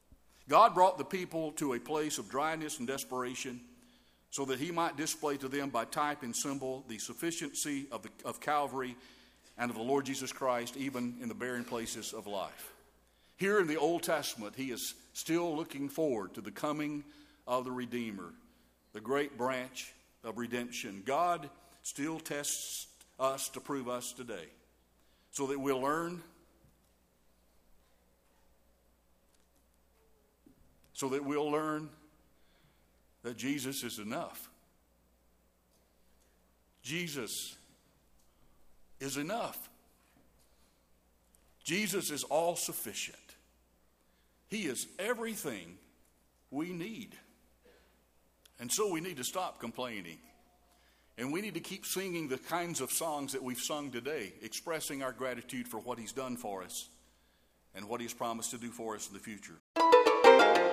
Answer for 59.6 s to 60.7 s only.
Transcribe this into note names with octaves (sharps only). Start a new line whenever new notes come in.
E4 B5
A4 B4
A4 C#5 D5
C4 G4 A#4 C5
G#3 F#4 F5
F3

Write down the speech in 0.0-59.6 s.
God brought the people to a place of dryness and desperation so that he might display to them by type and symbol the sufficiency of, the, of Calvary and of the Lord Jesus Christ, even in the barren places of life. Here in the Old Testament, he is still looking forward to the coming of the Redeemer, the great branch of redemption. God still tests us to prove us today so that we'll learn, so that we'll learn that Jesus is enough. Jesus is enough. Jesus is all sufficient. He is everything we need. And so we need to stop complaining. And we need to keep singing the kinds of songs that we've sung today, expressing our gratitude for what He's done for us and what He's promised to do for us in the future.